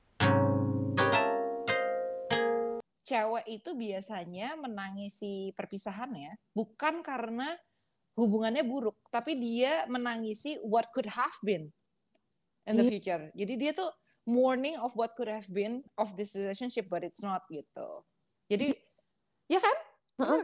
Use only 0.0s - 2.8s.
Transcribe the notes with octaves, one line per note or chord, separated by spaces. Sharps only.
G#2 C3 F#3 C#4
G4 A#4 B4 C#5 D#5
F4 A#4 E5 A5
C5 D#5 F5
A#3 G#4